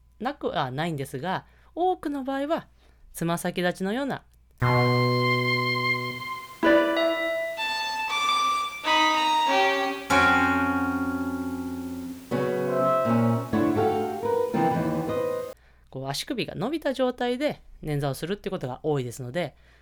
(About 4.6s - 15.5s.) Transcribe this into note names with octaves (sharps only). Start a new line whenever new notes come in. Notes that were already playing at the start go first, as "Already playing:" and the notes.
B2 C6
E4 B4 D5
E5
A5
D6
D#4 B5
A#5
C#4 G4
F2 C#4 F#4 C5 G5
C#3 F#3 B3
C5 E5
A#2 C#4
D3 A3 D4 E4 C5 C#5
F#4 G4 A4 F5
A#4 B4
C3 E3 F3 A#3 C4 F4
D#2 E3
B4 C5 D#5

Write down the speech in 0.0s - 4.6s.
なくはないんですが、多くの場合は、つま先立ちのような、